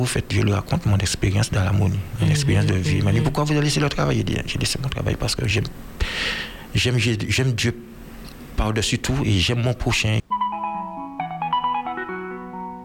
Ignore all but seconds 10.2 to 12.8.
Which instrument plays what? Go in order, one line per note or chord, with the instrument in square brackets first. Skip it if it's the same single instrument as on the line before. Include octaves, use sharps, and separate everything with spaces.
[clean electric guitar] G#3 B5
B5
E4 G#5
G#5
F#3
C#4
E3 F#5
F#5
B3 G#5
B5
B3 B5
G#5
E4 F#5
F#4
F#3 F#4
B3
F#3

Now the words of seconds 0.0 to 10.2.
vous faites? Je lui raconte mon expérience dans l'harmonie, mon mhm. expérience de vie. Elle m'a dit, pourquoi vous avez laissé le travail J'ai laissé mon travail parce que j'aime, j'aime Dieu par-dessus tout et j'aime mon prochain.